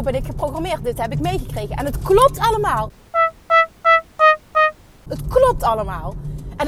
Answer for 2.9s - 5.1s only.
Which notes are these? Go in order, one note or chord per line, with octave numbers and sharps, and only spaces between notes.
E5
E5
E5
D#5
D#5